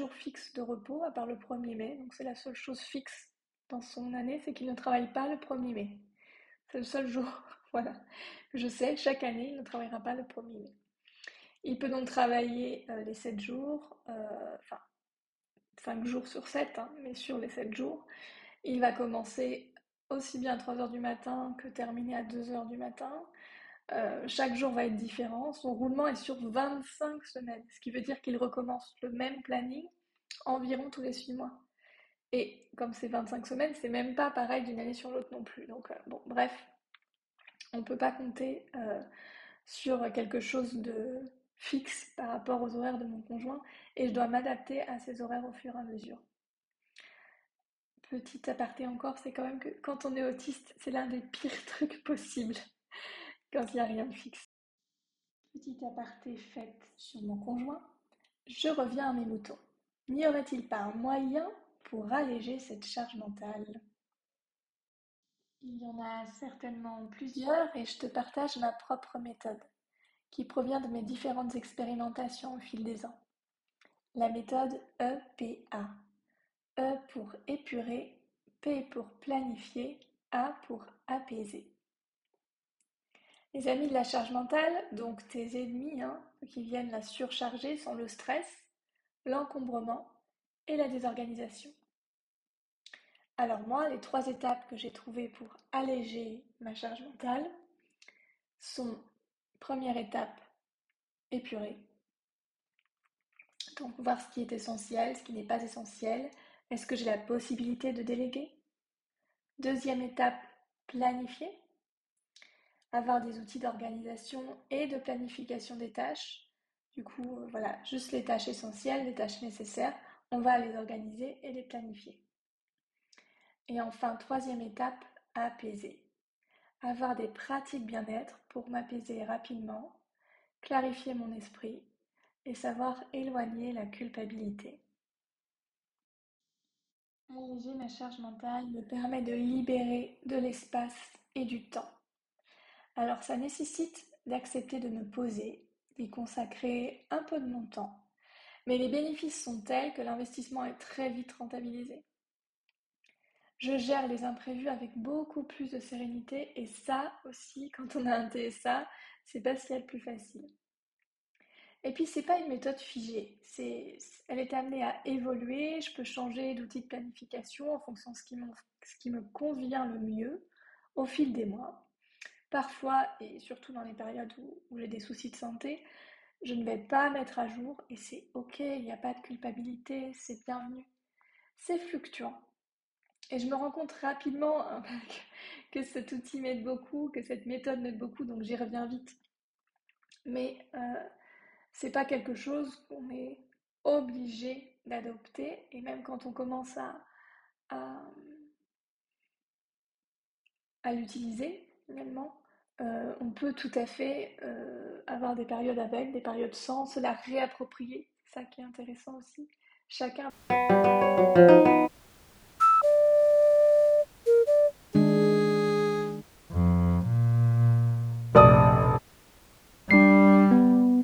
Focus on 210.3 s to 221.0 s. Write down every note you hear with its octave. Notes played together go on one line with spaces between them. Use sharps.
B3
G3
B3
C#5
F#3
F3
D#4
B3
E6
D5
A#4
D5
D#3 G#3 D4 G#4
F2
A#2
F1 A#1 C3 D5 D#6
G3 D4 C7
B3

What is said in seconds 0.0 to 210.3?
jour fixe de repos, à part le 1er mai, donc c'est la seule chose fixe dans son année, c'est qu'il ne travaille pas le 1er mai. C'est le seul jour, voilà. Je sais, chaque année, il ne travaillera pas le 1er mai. Il peut donc travailler euh, les 7 jours, euh, enfin 5 jours sur 7, hein, mais sur les 7 jours, il va commencer aussi bien à 3 heures du matin que terminer à 2 heures du matin. Euh, chaque jour va être différent. Son roulement est sur 25 semaines, ce qui veut dire qu'il recommence le même planning environ tous les 6 mois. Et comme c'est 25 semaines, c'est même pas pareil d'une année sur l'autre non plus. Donc, bon, bref, on ne peut pas compter sur quelque chose de, fixe par rapport aux horaires de mon conjoint et je dois m'adapter à ses horaires au fur et à mesure. Petit aparté encore, c'est quand même que quand on est autiste, c'est l'un des pires trucs possibles quand il n'y a rien de fixe. Petit aparté fait sur mon conjoint, je reviens à mes moutons. N'y aurait-il pas un moyen pour alléger cette charge mentale? Il y en a certainement plusieurs et je te partage ma propre méthode qui provient de mes différentes expérimentations au fil des ans. La méthode EPA. E pour épurer, P pour planifier, A pour apaiser. Les amis de la charge mentale, donc tes ennemis hein, qui viennent la surcharger, sont le stress, l'encombrement et la désorganisation. Alors moi, les trois étapes que j'ai trouvées pour alléger ma charge mentale sont Première étape, épurer. Donc voir ce qui est essentiel, ce qui n'est pas essentiel. Est-ce que j'ai la possibilité de déléguer? Deuxième étape, planifier. Avoir des outils d'organisation et de planification des tâches. Du coup, euh, voilà, juste les tâches essentielles, les tâches nécessaires, on va les organiser et les planifier. Et enfin, troisième étape, apaiser avoir des pratiques bien-être pour m'apaiser rapidement, clarifier mon esprit et savoir éloigner la culpabilité. Alléger ma charge mentale me permet de libérer de l'espace et du temps. Alors ça nécessite d'accepter de me poser, d'y consacrer un peu de mon temps. Mais les bénéfices sont tels que l'investissement est très vite rentabilisé. Je gère les imprévus avec beaucoup plus de sérénité et ça aussi, quand on a un TSA, c'est pas si le plus facile. Et puis c'est pas une méthode figée, elle est amenée à évoluer, je peux changer d'outil de planification en fonction de ce qui, ce qui me convient le mieux au fil des mois. Parfois, et surtout dans les périodes où, où j'ai des soucis de santé, je ne vais pas mettre à jour et c'est ok, il n'y a pas de culpabilité, c'est bienvenu. C'est fluctuant. Et je me rends compte rapidement hein, que cet outil m'aide beaucoup, que cette méthode m'aide beaucoup, donc j'y reviens vite. Mais euh, c'est pas quelque chose qu'on est obligé d'adopter, et même quand on commence à, à, l'utiliser finalement. Euh, on peut tout à fait euh, avoir des périodes avec, des périodes sans, se la réapproprier. C'est ça qui est intéressant aussi. Chacun